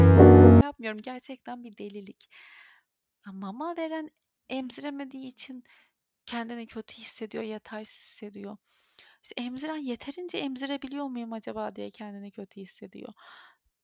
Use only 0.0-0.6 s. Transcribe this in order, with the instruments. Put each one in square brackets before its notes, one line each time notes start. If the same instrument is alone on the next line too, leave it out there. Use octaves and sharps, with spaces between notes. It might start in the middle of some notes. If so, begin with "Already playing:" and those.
Already playing: [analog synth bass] F#2 [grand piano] E3
[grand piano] A#3 D4 F#4
A#3